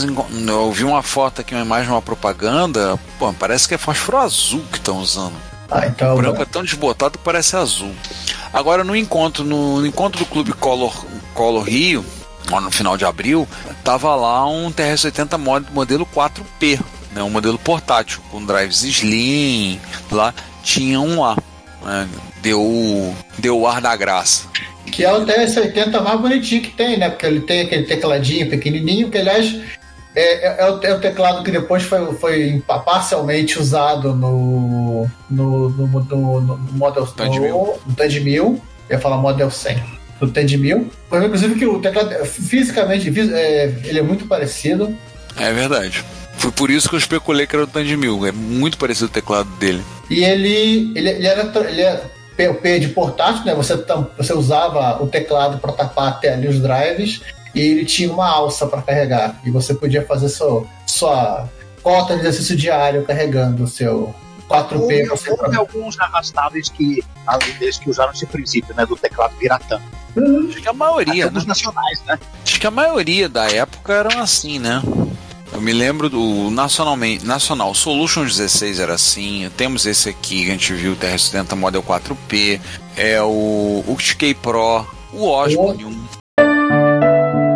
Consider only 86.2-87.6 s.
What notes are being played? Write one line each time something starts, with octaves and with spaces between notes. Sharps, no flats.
D4 D5
D3
B3 E5
D3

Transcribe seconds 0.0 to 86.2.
enco- Eu vi uma foto aqui, uma imagem de uma propaganda. Pô, parece que é fósforo azul que estão usando. Ah, então. O branco é tão desbotado que parece azul. Agora no encontro, no, no encontro do Clube Color, Color Rio, lá no final de abril, tava lá um TRS-80 mod- modelo 4P, né, um modelo portátil, com drives slim, lá tinha um lá. né, deu, deu o ar da graça. Que é o TS-80 mais bonitinho que tem, né? Porque ele tem aquele tecladinho pequenininho, que aliás é, é- é o, é o teclado que depois foi, foi parcialmente usado no, no, no, no, no Model Tandy no. Eu ia falar Model 100. No. Foi, inclusive que o teclado, fisicamente, é, ele é muito parecido. É verdade. Foi por isso que eu especulei que era o Tandy Mil. É muito parecido o teclado dele. E ele, ele, ele era ele é P, P de portátil, né? Você, você usava o teclado para tapar até ali os drives e ele tinha uma alça para carregar. E você podia fazer sua, sua cota de exercício diário carregando o seu 4P. Houve, alguns arrastáveis que, além deles, que usaram esse princípio, né, do teclado piratão. Acho que a maioria, Até né? dos nacionais, né? Acho que a maioria da época eram assim, né? Eu me lembro do nacionalmente, Nacional Solution 16 era assim. Temos esse aqui que a gente viu, o TR-70 Model 4P, é o o XK Pro, o Osborne 1.